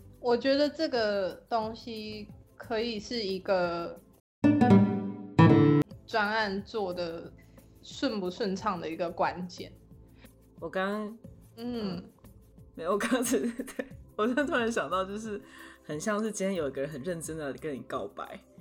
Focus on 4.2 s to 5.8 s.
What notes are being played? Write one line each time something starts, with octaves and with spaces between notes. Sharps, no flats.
D4
B3
G3
E3
D3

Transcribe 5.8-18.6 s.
专案做的顺不顺畅的一个关键。我刚刚，嗯，没有，我刚是，对我刚突然想到，就是很像是今天有一个人很认真的跟你告白，